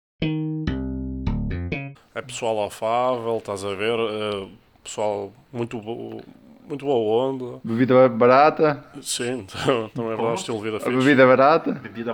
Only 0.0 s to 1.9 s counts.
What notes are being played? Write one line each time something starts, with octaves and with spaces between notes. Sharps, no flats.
D#3
C2
D1
F2
C#3